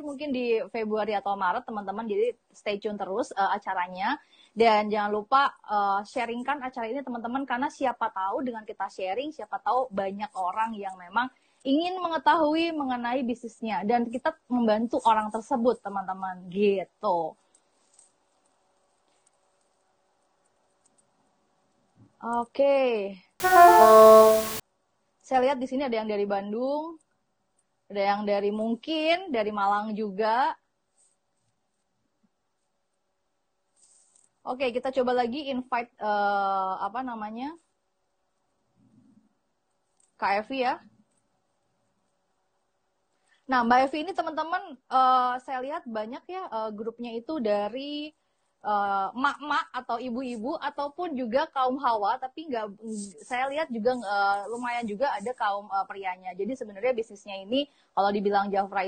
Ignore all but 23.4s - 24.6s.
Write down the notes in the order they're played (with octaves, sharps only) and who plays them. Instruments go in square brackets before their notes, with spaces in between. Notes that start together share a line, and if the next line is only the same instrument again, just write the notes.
[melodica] F#4
F4
A4
A3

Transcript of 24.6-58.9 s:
Saya lihat di sini ada yang dari Bandung, ada yang dari mungkin dari Malang juga. Oke, kita coba lagi invite uh, apa namanya? Kak Evi ya. Nah, Mbak Evi ini teman-teman uh, saya lihat banyak ya uh, grupnya itu dari mak-mak uh, atau ibu-ibu ataupun juga kaum hawa, tapi nggak saya lihat juga uh, lumayan juga ada kaum uh, prianya. Jadi sebenarnya bisnisnya ini kalau dibilang Jafra